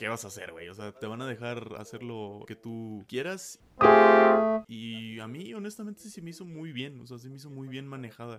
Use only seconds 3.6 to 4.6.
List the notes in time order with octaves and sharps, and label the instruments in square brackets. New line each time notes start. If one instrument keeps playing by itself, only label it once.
[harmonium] A3 [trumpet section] C4 F4 G4 [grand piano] G#4 D#6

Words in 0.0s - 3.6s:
¿Qué vas a hacer, güey? O sea, te van a dejar hacer lo que tú quieras.